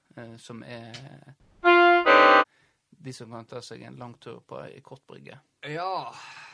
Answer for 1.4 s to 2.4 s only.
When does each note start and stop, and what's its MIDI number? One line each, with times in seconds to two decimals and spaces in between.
1.64 1.98 65
2.06 2.42 50
2.06 2.42 60
2.06 2.42 63
2.06 2.42 67
2.06 2.42 71
2.06 2.42 73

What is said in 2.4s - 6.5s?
de som kan ta seg en lang tur på ei kort brygge. Ja,